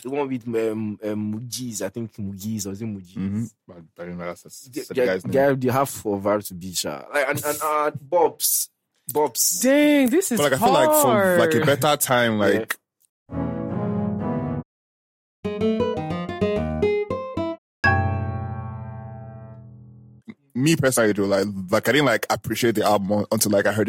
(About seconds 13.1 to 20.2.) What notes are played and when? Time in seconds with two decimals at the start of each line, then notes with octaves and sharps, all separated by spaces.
13.32 E2 B2 E3 A3 C#4
13.68 G2 A#2 C#3 F3 F#3 G#3
14.19 G1 D#2 A2 D3 E3 B3
15.44 G#3
15.61 A3
15.80 B4
15.97 D#3
16.10 F3
16.29 F4
16.41 G#3
16.56 D#2
16.82 G#4
17.10 C5
17.37 E4
17.84 E1 F#2 A2 G5 C#6 G6 G#6 E7